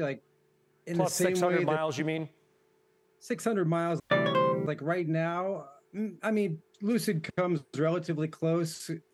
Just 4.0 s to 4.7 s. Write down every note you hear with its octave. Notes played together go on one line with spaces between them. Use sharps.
D2 C3 E3 G3 D5
C#5
C5